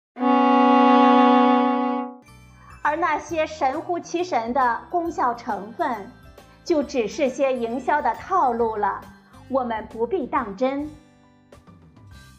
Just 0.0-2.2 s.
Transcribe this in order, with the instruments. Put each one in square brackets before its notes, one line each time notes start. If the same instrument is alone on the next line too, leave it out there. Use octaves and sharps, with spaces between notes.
[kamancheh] B3 C#4